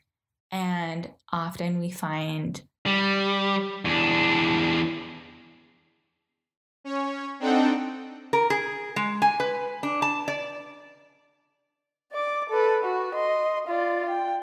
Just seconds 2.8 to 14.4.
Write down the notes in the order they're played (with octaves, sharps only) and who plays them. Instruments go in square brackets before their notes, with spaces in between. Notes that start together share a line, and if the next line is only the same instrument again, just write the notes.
[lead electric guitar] G3
E2 D4
[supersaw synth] C#4 C#5
C4 D4 D#4 A4 F#5 G5
[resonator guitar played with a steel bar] A#4
G#4
G#3
G#5
B4
D4
A5
D5
[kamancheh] D5 D6
A4 B4
F#4
D#5 C6
F4 D5
G5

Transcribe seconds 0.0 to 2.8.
And often we find